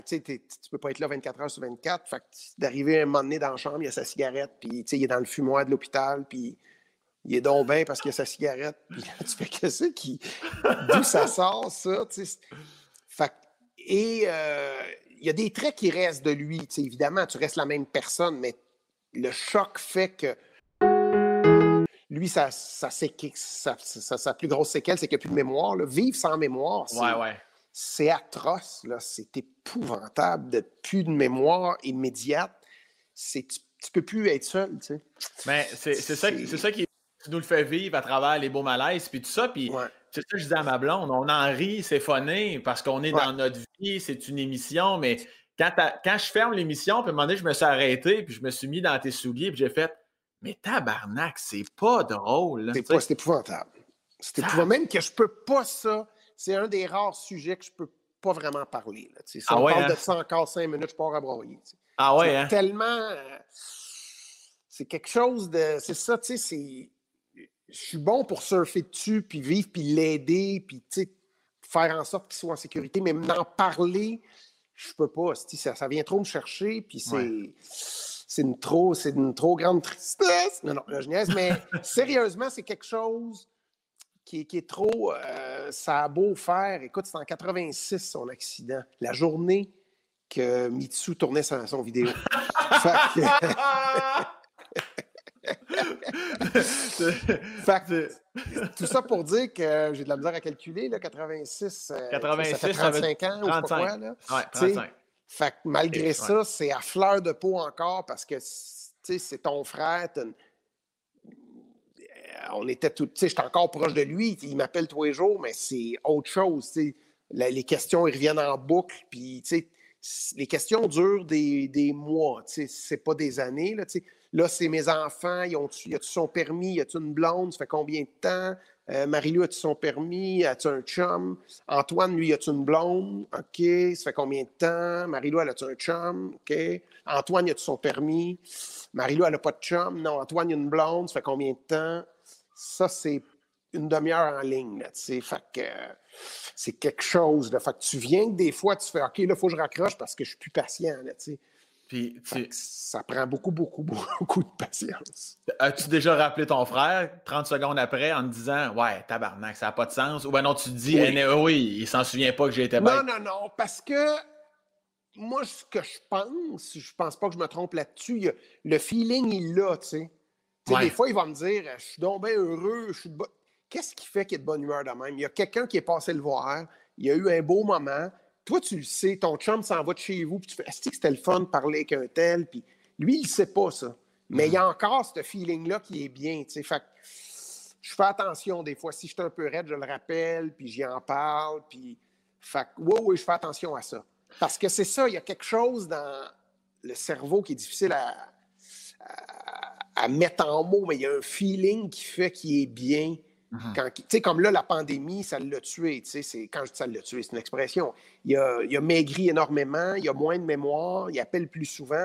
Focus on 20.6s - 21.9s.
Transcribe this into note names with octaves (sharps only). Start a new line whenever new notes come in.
G#3 F#4
G#3
E3 G#4
G#4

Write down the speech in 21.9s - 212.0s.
lui, sa, sa, plus grosse séquelle, c'est qu'il n'y a plus de mémoire. Vivre sans mémoire, c'est atroce. C'est épouvantable de plus de mémoire immédiate. Tu ne peux plus être seul. Mais c'est ça, ça qui nous le fait vivre à travers les beaux malaises, puis tout ça. Puis c'est ça que je disais à ma blonde. On en rit, c'est phoné, parce qu'on est dans notre vie, c'est une émission, mais quand, quand je ferme l'émission, puis à un moment donné, je me suis arrêté, puis je me suis mis dans tes souliers, puis j'ai fait Mais tabarnak, c'est pas drôle. C'est pas, épouvantable. C'est épouvantable. Même que je peux pas ça. C'est un des rares sujets que je peux pas vraiment parler. Là, si ah on parle hein? de ça encore cinq minutes, je pars à broyer. Ah ouais, hein? Tellement. Euh, c'est quelque chose de. C'est ça, tu sais, c'est. Je suis bon pour surfer dessus, puis vivre, puis l'aider, puis faire en sorte qu'il soit en sécurité, mais m'en parler, je peux pas. Ça, ça vient trop me chercher, puis c'est. C'est une trop, c'est une trop grande tristesse. Non, non, la je mais sérieusement, c'est quelque chose qui, qui est trop. Euh, ça a beau faire. Écoute, c'est en 86 son accident. La journée que Mitsu tournait son, son vidéo. tout ça pour dire que j'ai de la misère à calculer, là, 86, 86 ça fait 35 ans, 35. ou pas quoi. Là. Ouais, 35. Fait que malgré ça, c'est à fleur de peau encore parce que c'est ton frère. Euh, on était tout. J'étais encore proche de lui. Il m'appelle tous les jours, mais c'est autre chose. les questions, ils reviennent en boucle. Puis, les questions durent des, des mois. C'est pas des années. Là, là c'est mes enfants. Ils ont, y a-tu son permis? Y a-tu une blonde? Ça fait combien de temps? Euh, Marie-Lou, as-tu son permis? As-tu un chum? Antoine, lui, as-tu une blonde? OK. Ça fait combien de temps? Marie-Lou, elle a-tu un chum? OK. Antoine, as-tu son permis? Marie-Lou, elle n'a pas de chum? Non, Antoine, il a une blonde. Ça fait combien de temps? Ça, c'est une demi-heure en ligne. Là, fait que c'est quelque chose. Fait que tu viens que des fois, tu fais OK, là, il faut que je raccroche parce que je suis plus patient. Là, sais. Puis Ça prend beaucoup, beaucoup, beaucoup de patience. As-tu déjà rappelé ton frère 30 secondes après en te disant Ouais, tabarnak, ça n'a pas de sens? Ou ben non, tu te dis oui, eh, oui il s'en souvient pas que j'ai été bête. Non, non, non, parce que moi, ce que je pense, je pense pas que je me trompe là-dessus, le feeling, il l'a, tu sais. Des fois, il va me dire Je suis donc bien heureux, je suis Qu'est-ce qui fait qu'il est de bonne humeur de même? Il y a quelqu'un qui est passé le voir, il y a eu un beau moment toi, tu le sais, ton chum s'en va de chez vous, puis tu fais que c'était le fun de parler avec un tel? Puis lui, il sait pas ça. Mais il y a encore ce feeling-là qui est bien. Fait je fais attention des fois. Si je suis un peu raide, je le rappelle, puis j'y en parle. Puis, fait oui, oui, je fais attention à ça. Parce que c'est ça, il y a quelque chose dans le cerveau qui est difficile à, à mettre en mots, mais il y a un feeling qui fait qu'il est bien Tu sais, comme là, la pandémie, ça l'a tué. Quand je dis ça l'a tué, c'est une expression. Il a, il a, maigri énormément, il a moins de mémoire, il appelle plus souvent.